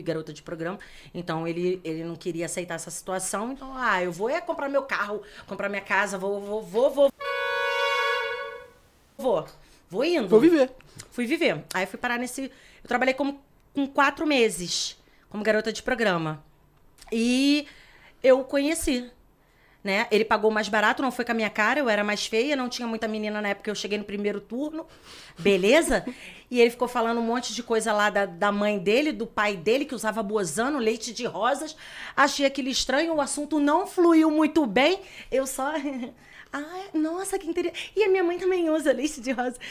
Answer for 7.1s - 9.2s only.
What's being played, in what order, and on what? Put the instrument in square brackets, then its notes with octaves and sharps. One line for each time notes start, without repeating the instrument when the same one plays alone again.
[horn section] A#4 B4 C#5